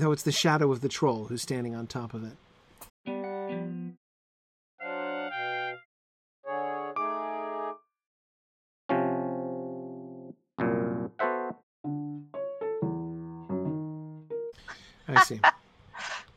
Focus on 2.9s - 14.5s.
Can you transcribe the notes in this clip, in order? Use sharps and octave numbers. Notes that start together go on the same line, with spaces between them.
G3 B3
F#5
F3 B3
F#3 D4 C5 F5 F#5
B2 G5
D3 G#4 C#5
A3 D#4 G#4 D6
C3 F3 C#4
C2 F#2 A#2
B3 F#4 A4 C5 E5 F#5
D3
C#5
A4
E2
F#2
D#3
A#4